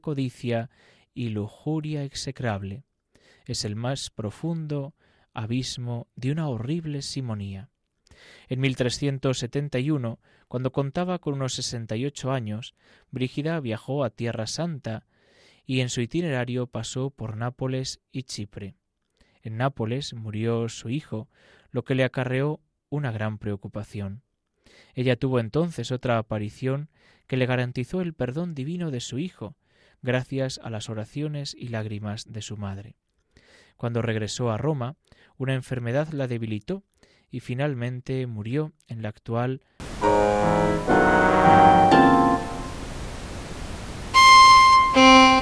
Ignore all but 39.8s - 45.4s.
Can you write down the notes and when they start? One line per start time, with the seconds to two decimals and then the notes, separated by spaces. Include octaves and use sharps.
40.01 G#2 C#5 A#5 B5
40.42 E2 E4
40.88 G2 D#3 F#3 B3 F4 A4 F#5
41.45 F2 G#2 G5
41.91 C#3 E3 A#3 C4 F4 A5
44.15 C6
44.94 C4